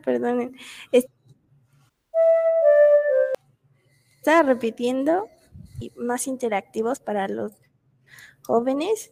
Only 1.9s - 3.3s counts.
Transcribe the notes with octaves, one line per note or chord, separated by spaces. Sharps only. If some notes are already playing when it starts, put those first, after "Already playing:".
E5
D5
C5